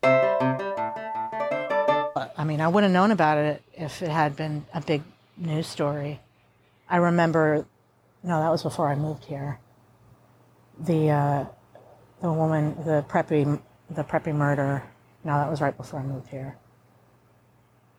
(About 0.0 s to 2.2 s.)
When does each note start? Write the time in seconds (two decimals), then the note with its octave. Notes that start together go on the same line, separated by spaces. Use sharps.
0.03 C3 C5 E5
0.22 G3
0.40 C3
0.59 G3
0.77 A2
0.96 A3
1.15 A2
1.32 A3
1.40 D5
1.51 D3 C5 E5
1.70 G3 A4 D5
1.88 D3 A4 D5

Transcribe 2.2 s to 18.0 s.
I mean, I would have known about it if it had been a big news story. I remember, no, that was before I moved here. The uh, the woman, the preppy, the preppy murder. No, that was right before I moved here.